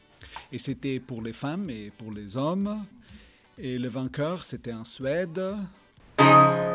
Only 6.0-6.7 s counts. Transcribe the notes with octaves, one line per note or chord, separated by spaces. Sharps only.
C#3 F3 G#3 D#4 G#4